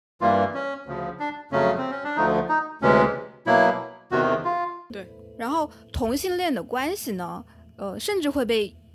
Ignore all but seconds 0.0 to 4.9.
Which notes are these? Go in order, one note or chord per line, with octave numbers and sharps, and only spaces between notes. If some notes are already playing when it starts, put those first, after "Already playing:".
G2 E3 G3 A#3 F4
C#4
D2 C#3 F3
D4
F2 C#3 F#3 A3 C#4
C4
C#4
D4
D2 D3 F3 A3 D#4
D#4
D2 C3 E3 G#3 C#4
B2 F#3 A#3 E4
E2 C3 D#3 F#4
F4